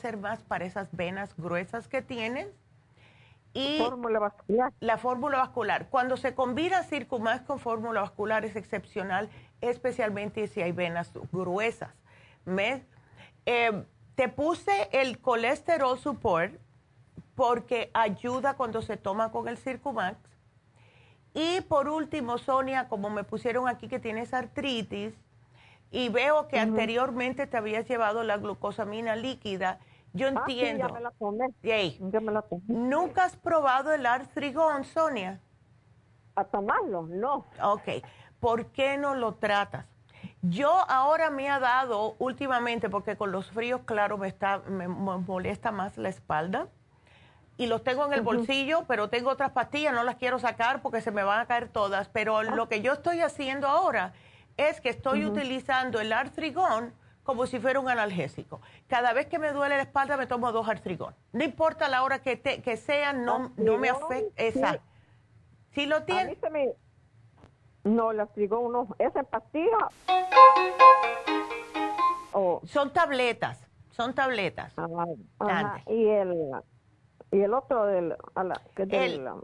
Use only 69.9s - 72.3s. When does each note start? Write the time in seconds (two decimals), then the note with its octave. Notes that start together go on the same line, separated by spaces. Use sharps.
70.08 F#4
70.32 C5 F5 G#5
70.56 F#4
70.79 C5 F5 G#5
71.03 A#3
71.26 D#4 G#4 D#5
71.50 A#3
71.75 D#4 G#4 D#5
71.98 F4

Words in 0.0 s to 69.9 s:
ser más para esas venas gruesas que tienes. Y fórmula vascular. La fórmula vascular. Cuando se combina Circumax con fórmula vascular es excepcional, especialmente si hay venas gruesas. ¿Ves? Eh, te puse el colesterol support porque ayuda cuando se toma con el Circumax y por último, Sonia, como me pusieron aquí que tienes artritis y veo que anteriormente te habías llevado la glucosamina líquida, yo ah, entiendo. ya me la tomé. Ya me la tomé. ¿Nunca has probado el artrigón, Sonia? ¿A tomarlo? No. Ok. ¿Por qué no lo tratas? Yo ahora me ha dado últimamente, porque con los fríos, claro, me, está, me molesta más la espalda y los tengo en el bolsillo, pero tengo otras pastillas, no las quiero sacar porque se me van a caer todas. Pero ah. lo que yo estoy haciendo ahora es que estoy utilizando el artrigón como si fuera un analgésico. Cada vez que me duele la espalda me tomo dos artrigón. No importa la hora que, te, que sea, no, no me afecta. Esa. ¿Sí lo tiene? No, el artrigón no. ¿Es en pastilla